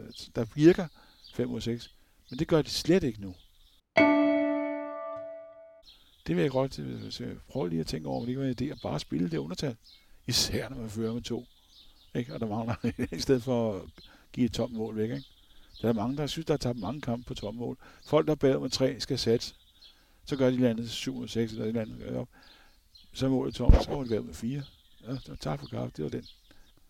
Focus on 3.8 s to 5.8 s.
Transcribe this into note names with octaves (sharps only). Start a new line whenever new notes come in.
D4 E5 C#7